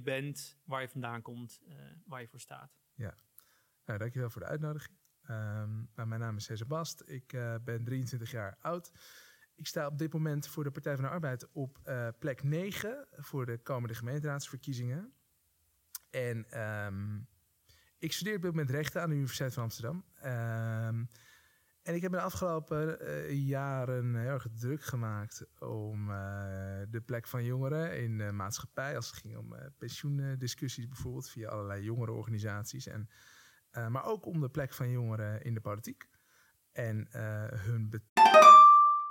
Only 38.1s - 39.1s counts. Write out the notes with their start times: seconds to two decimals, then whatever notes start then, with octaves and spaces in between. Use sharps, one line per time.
38.17 A5
38.25 G5
38.34 D#5
38.42 D6